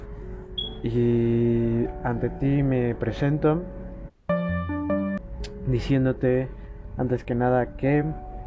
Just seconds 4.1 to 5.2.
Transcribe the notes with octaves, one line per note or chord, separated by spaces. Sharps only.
F3 D5
F2
D4
G3 D5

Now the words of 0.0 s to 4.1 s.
Y ante ti me presento